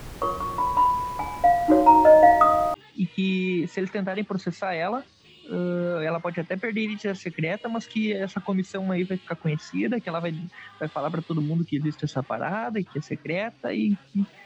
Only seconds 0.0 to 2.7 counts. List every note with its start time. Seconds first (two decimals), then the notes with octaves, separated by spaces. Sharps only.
0.22 F4 A#4 C#5 C#6
0.40 C#6
0.58 B5
0.77 B5
1.19 G#5
1.44 F5
1.68 D#4 F#4 C#5
1.86 A#5
2.05 D#5
2.23 F5
2.41 D#6